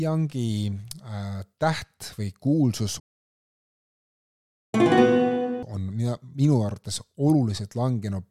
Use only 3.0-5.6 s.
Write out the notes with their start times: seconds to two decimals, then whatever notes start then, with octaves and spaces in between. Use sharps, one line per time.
4.74 A3
4.80 F4
4.86 E3
4.92 F#4
4.98 B3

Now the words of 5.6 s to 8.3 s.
on mina, minu arvates oluliselt langenud